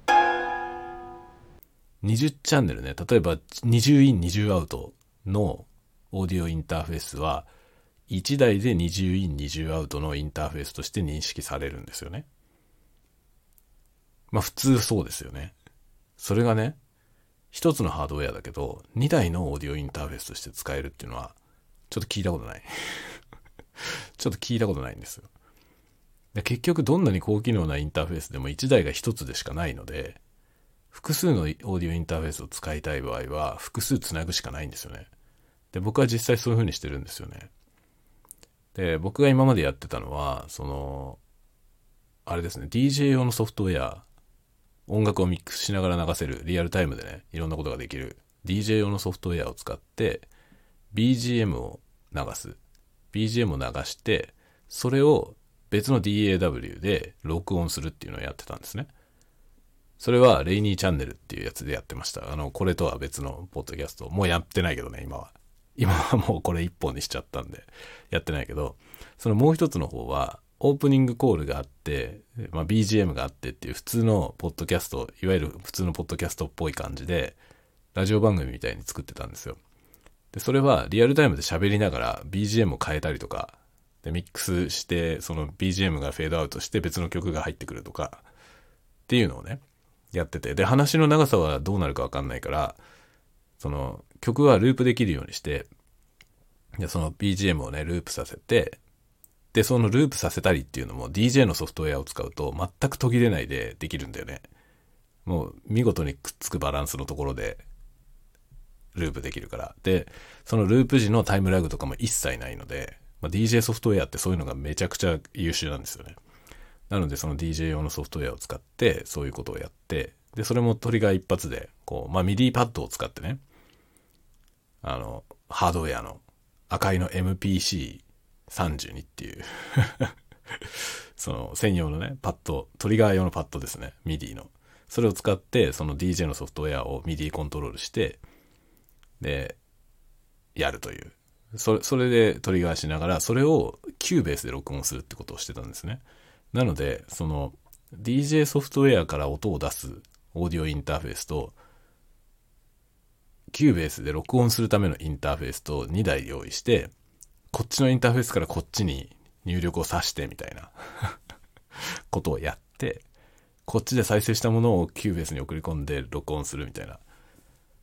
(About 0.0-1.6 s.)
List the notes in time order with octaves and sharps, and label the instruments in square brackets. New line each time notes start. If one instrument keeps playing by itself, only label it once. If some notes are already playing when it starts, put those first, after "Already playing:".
[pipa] B3 F4 G5 G#5